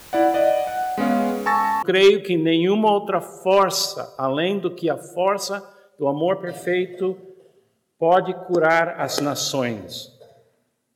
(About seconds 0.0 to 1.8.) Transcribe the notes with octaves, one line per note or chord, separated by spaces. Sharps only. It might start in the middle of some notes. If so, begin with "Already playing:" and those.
E4 D5 F#5
D5 D#5 F#5
F#5
G#3 B3 C#4 F5
G#5 A5 C#6 E6 A6 A#6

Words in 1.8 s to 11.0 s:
creio que nenhuma outra força, além do que a força do amor perfeito, pode curar as nações.